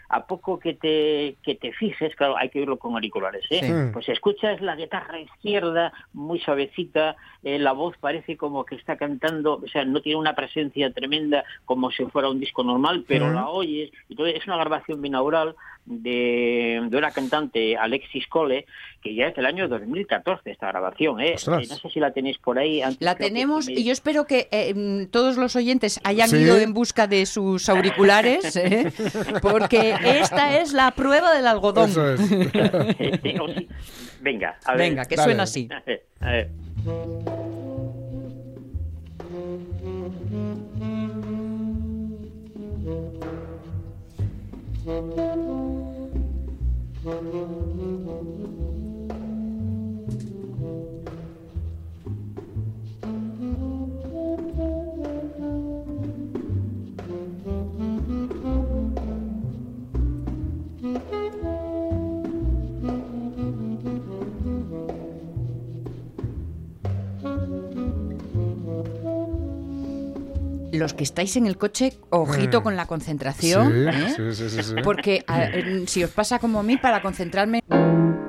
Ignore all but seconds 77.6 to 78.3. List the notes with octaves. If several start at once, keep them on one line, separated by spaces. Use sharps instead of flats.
D#3 E3 G#3 C#4 F4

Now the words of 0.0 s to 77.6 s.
a poco que te que te fijes, claro, hay que oírlo con auriculares, ¿eh? Sí. pues escuchas la guitarra izquierda muy suavecita, eh, la voz parece como que está cantando, o sea, no tiene una presencia tremenda como si fuera un disco normal, pero la oyes. Entonces es una grabación binaural de, de una cantante, Alexis Cole, que ya es del año 2014 esta grabación, ¿eh? Ostras. Eh, No sé si la tenéis por ahí. antes La que tenemos me- y yo espero que eh, todos los oyentes hayan Sí. ido en busca de sus auriculares, ¿eh? porque esta es la prueba del algodón. Eso es. Venga, a ver. Venga, que Dale. suena así. A ver. Thank you. Los que estáis en el coche, ojito Mm. con la concentración. ¿eh? Sí, sí, sí, sí. Porque a- eh, si os pasa como a mí, para concentrarme